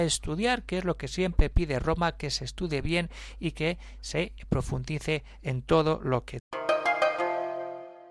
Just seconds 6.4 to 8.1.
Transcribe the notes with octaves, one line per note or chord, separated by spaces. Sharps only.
C3 D#3
D#5 G5
F5 G#5
D#5 G5
C3 F3